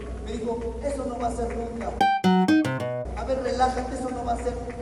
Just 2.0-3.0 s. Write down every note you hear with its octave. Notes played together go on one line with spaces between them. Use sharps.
G5
F#3
D#4
C3
B2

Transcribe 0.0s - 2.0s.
Me dijo, eso no va a ser nunca.